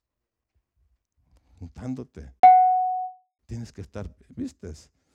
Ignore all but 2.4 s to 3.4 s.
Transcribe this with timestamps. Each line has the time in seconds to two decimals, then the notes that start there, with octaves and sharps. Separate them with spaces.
2.43 F#5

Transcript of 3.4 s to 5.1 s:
Tienes que estar, ¿vistes?